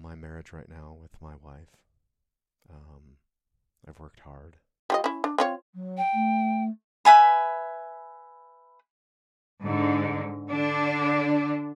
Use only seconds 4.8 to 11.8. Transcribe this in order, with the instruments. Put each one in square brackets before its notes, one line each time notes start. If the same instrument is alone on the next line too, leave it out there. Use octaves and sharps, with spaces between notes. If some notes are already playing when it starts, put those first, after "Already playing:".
[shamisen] G3 F4 D#5
C#4 E4
D4
C4 F4 C#5
[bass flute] F#3
[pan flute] G5
[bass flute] A3
[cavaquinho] B4 E5 G#5 B5
[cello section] G#2 D3
D3 D4